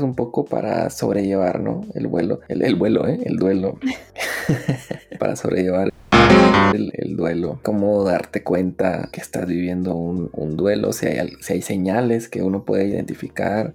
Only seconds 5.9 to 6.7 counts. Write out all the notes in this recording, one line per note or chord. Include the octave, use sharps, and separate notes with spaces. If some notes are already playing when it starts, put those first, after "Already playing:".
C#2 A#2
F#3 G#3 C4
G2